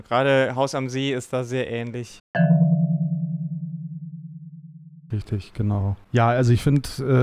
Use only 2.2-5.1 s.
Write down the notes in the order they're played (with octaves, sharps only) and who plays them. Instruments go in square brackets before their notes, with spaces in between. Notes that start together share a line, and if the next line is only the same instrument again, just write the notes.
[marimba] D3 E3 F3